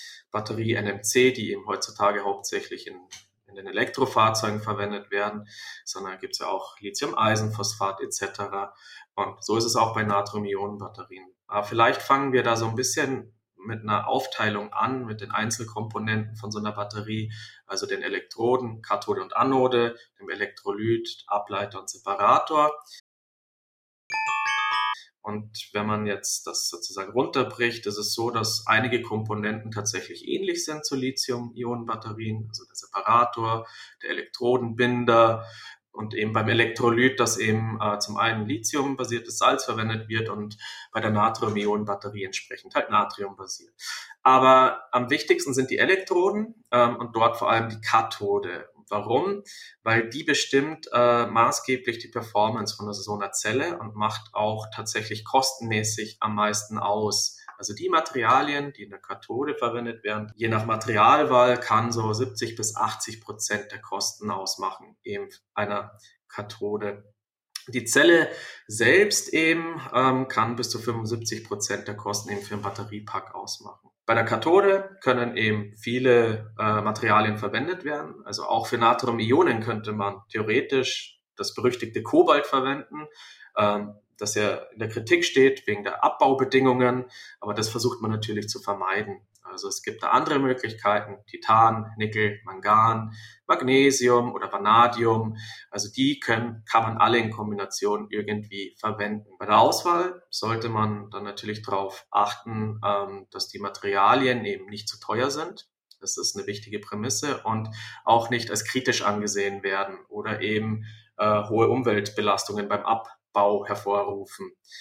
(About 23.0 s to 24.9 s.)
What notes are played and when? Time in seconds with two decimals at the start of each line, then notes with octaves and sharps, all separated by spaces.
24.10 A5 A6 D7
24.27 C#6 D6 D#7 E7
24.46 G#6 A#6 C#7 F#7 G7
24.58 D#6
24.71 B5 D6 A#6 F#7 G7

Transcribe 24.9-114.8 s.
Und wenn man jetzt das sozusagen runterbricht, ist es so, dass einige Komponenten tatsächlich ähnlich sind zu Lithium-Ionen-Batterien, also der Separator, der Elektrodenbinder, und eben beim Elektrolyt, dass eben äh, zum einen Lithium-basiertes Salz verwendet wird und bei der Natrium-Ionen-Batterie entsprechend halt Natrium-basiert. Aber am wichtigsten sind die Elektroden ähm, und dort vor allem die Kathode. Warum? Weil die bestimmt äh, maßgeblich die Performance von so einer Zelle und macht auch tatsächlich kostenmäßig am meisten aus. Also die Materialien, die in der Kathode verwendet werden, je nach Materialwahl kann so 70 bis 80 Prozent der Kosten ausmachen, eben einer Kathode. Die Zelle selbst eben ähm, kann bis zu 75 Prozent der Kosten eben für einen Batteriepack ausmachen. Bei der Kathode können eben viele äh, Materialien verwendet werden. Also auch für Natrium-Ionen könnte man theoretisch das berüchtigte Kobalt verwenden. Ähm, das ja in der Kritik steht wegen der Abbaubedingungen, aber das versucht man natürlich zu vermeiden. Also es gibt da andere Möglichkeiten, Titan, Nickel, Mangan, Magnesium oder Vanadium. Also die können, kann man alle in Kombination irgendwie verwenden. Bei der Auswahl sollte man dann natürlich darauf achten, ähm, dass die Materialien eben nicht zu teuer sind. Das ist eine wichtige Prämisse und auch nicht als kritisch angesehen werden oder eben äh, hohe Umweltbelastungen beim Ab Bau hervorrufen.